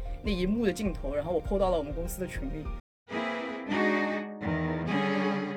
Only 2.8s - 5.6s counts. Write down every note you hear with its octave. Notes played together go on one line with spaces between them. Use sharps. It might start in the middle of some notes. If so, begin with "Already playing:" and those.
A#3 C4 E4 G#4 B4
G#3 D4 D#4 F#4 G#4
E2 D#3
D3 G3 C#4 G#4